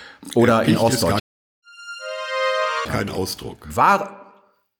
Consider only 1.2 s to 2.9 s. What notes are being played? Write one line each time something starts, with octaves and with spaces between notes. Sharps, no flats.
F6
C5 D#5 C6
A#4 C#5 D6 F6 F#6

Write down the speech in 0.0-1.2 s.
oder erpicht in Ostdeutschland.